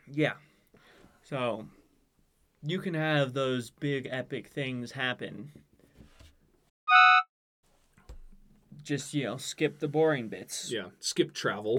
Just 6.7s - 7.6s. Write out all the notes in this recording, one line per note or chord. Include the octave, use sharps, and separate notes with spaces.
F#5 D#6 E6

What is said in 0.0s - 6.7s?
Yeah. So you can have those big epic things happen.